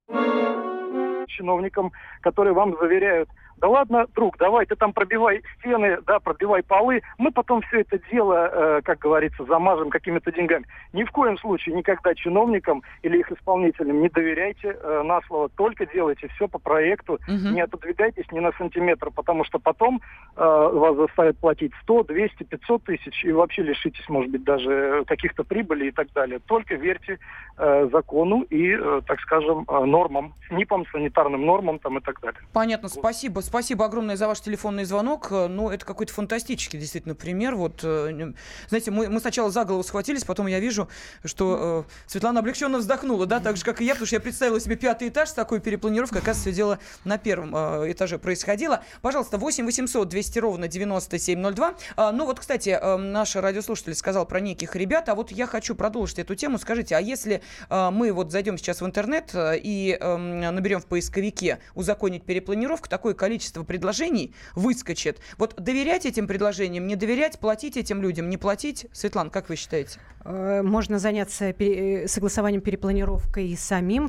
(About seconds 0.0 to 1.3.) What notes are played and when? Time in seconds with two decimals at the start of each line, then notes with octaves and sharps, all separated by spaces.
0.11 A#3 B3 D4 A4 C#5 F5
0.54 F#4
0.91 C4 F#4